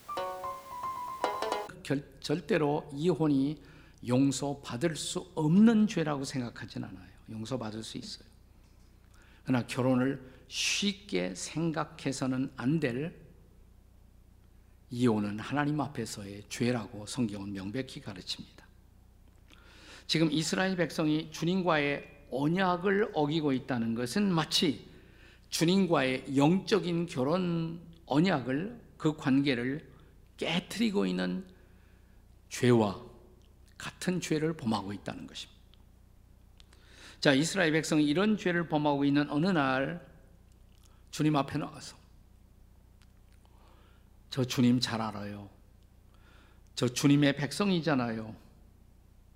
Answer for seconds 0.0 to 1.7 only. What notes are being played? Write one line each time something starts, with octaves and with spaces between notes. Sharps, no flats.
D6
F#3 C#6
C6
B5
C6
B5
C6
G#3 B5
C6
A3
B5
G#3